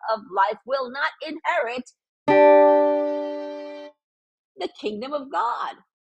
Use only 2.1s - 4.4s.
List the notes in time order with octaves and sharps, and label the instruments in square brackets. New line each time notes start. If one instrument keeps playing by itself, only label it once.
[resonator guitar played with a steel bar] D4 G4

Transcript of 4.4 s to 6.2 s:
the kingdom of God.